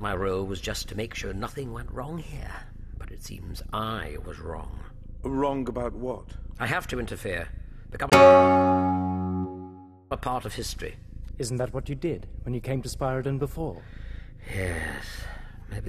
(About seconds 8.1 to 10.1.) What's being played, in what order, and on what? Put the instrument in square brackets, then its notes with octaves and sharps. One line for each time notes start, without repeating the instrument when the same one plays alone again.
[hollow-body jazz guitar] F#2 C#4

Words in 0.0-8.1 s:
my role was just to make sure nothing went wrong here. But it seems I was wrong. Wrong about what? I have to interfere, become